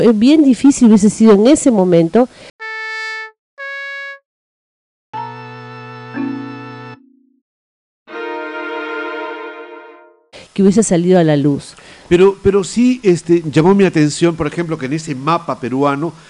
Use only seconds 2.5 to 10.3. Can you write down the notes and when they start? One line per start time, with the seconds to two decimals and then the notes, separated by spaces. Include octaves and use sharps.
2.61 A4
3.59 C#5
5.14 B2 A4 A5 A#5 E6
6.14 B3 C#4 E4
8.08 D#4 F4 A4 A#4